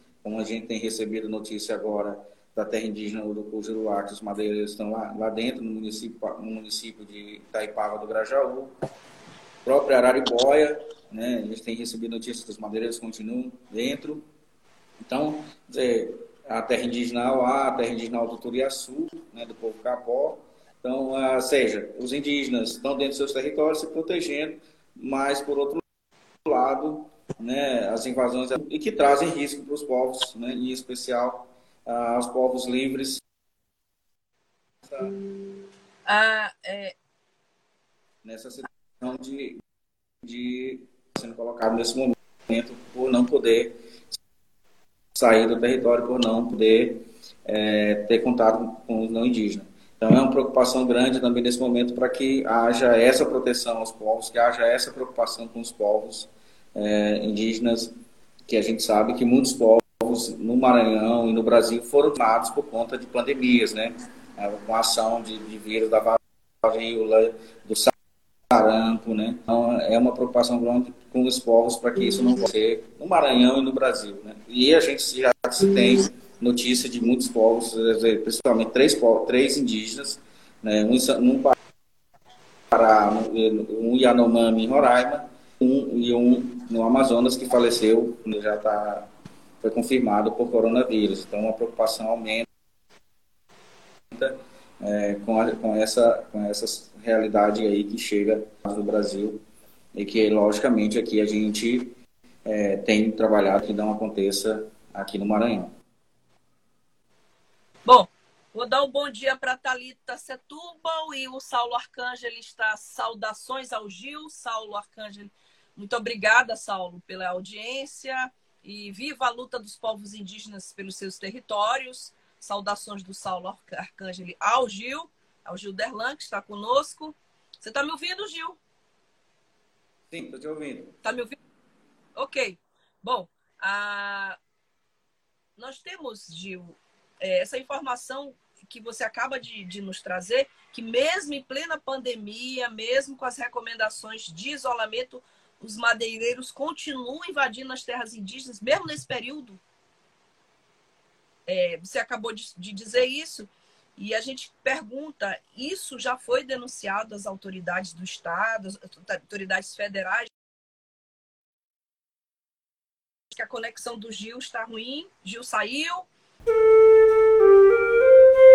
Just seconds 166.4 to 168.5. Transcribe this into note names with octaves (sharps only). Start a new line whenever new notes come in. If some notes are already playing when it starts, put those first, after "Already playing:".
A#4
A4
A4
G4
A#4
C5
C5